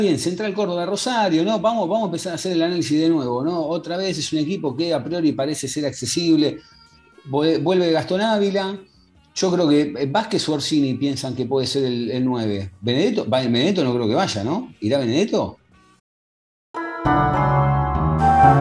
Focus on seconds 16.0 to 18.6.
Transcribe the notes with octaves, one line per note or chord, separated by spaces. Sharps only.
E4 A#4
B1 D3 D4 F#5 B5
C#2 F#3 C#4 C6
D#2
A3 G5
C#3 F#3 C#4 F4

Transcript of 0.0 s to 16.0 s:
bien, Central Córdoba Rosario, ¿no? Vamos, vamos a empezar a hacer el análisis de nuevo, ¿no? Otra vez es un equipo que a priori parece ser accesible. Vuelve Gastón Ávila, yo creo que Vázquez o Orsini piensan que puede ser el, el 9. Benedetto, va, Benedetto no creo que vaya, ¿no? ¿Irá Benedetto?